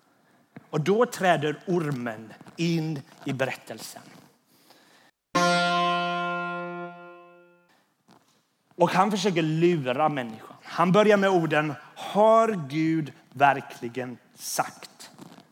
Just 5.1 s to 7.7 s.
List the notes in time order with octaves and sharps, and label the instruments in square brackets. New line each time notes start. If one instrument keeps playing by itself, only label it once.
[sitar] F3 F4